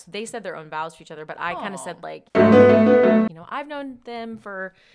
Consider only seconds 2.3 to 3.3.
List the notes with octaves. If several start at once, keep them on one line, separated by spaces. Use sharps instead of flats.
G#2 F#3 A3
B3
A3
B3
F#3 A3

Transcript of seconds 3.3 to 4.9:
you know, I've known them for